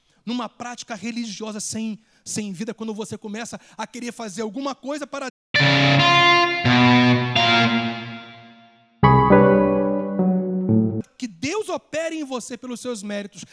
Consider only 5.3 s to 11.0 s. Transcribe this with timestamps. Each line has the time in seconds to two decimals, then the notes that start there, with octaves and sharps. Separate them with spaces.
5.55 C#3 D5
5.99 F4
6.65 B2
7.36 A#2 F5
9.03 C2 G#4 B5 C#6
9.30 G3 D4 B4 C#5
10.19 F#3
10.69 A2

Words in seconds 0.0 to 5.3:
numa prática religiosa sem, sem vida, quando você começa a querer fazer alguma coisa para